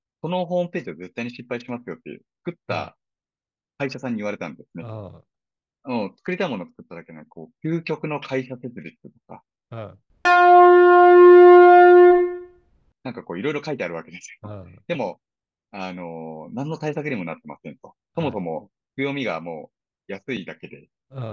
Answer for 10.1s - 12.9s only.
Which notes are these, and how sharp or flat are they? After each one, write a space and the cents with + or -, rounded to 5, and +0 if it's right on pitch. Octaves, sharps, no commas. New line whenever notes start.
F4 +30